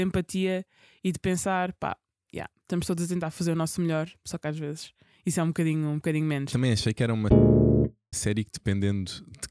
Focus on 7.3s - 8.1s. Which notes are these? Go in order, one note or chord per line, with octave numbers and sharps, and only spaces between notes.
D2 A#2 G#3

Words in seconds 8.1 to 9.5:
série que, dependendo de